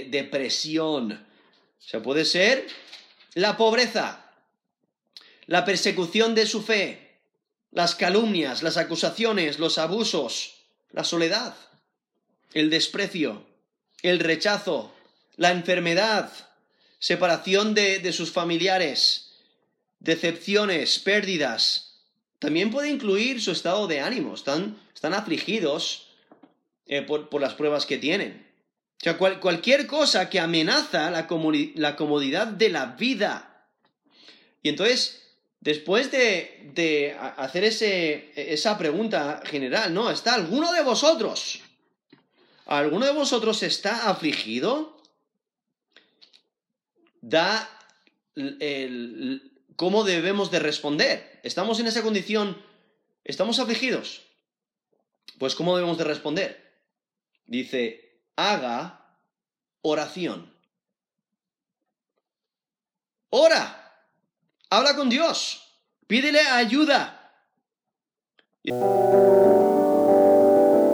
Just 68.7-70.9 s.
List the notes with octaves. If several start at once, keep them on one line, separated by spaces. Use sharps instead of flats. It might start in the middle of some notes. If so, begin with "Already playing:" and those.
Already playing: B2
G3 B3
B2
G3 B3
F#3
A3 D4
F#3
A3 D4
A2
G3 B3
A2
G3 B3
E3
A3 C4 E4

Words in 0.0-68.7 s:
depresión. O sea, puede ser la pobreza, la persecución de su fe, las calumnias, las acusaciones, los abusos, la soledad, el desprecio, el rechazo, la enfermedad, separación de, sus familiares, decepciones, pérdidas, también puede incluir su estado de ánimo. Están, están afligidos eh, por, las pruebas que tienen. O sea, cualquier cosa que amenaza la, la, comodidad de la vida. Y entonces, después de, de hacer ese, esa pregunta general, ¿no? ¿Está alguno de vosotros? ¿Alguno de vosotros está afligido? Da el, ¿cómo debemos de responder? ¿Estamos en esa condición? ¿Estamos afligidos? Pues ¿cómo debemos de responder? Dice, haga oración. Ora. Habla con Dios. Pídele ayuda. Y